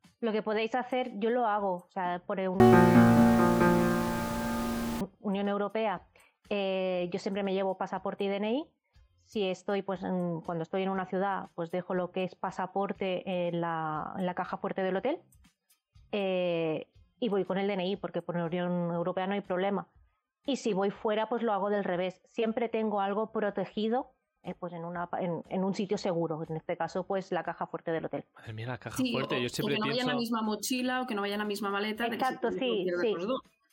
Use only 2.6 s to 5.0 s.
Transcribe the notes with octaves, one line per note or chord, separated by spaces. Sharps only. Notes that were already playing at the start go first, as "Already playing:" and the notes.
Already playing: A#2 F#4
F3
A#2
A#2
F3
F3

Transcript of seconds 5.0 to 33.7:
Unión Europea, eh, yo siempre me llevo pasaporte y DNI. Si estoy, pues, cuando estoy en una ciudad, pues dejo lo que es pasaporte en la, en la caja fuerte del hotel eh, y voy con el DNI, porque por Unión Europea no hay problema. Y si voy fuera, pues lo hago del revés. Siempre tengo algo protegido eh, pues en, una, en, un sitio seguro, en este caso pues la caja fuerte del hotel. Madre mía, la caja fuerte, yo siempre que no vaya en la misma mochila o que no vaya en la misma maleta. Exacto, sí, sí.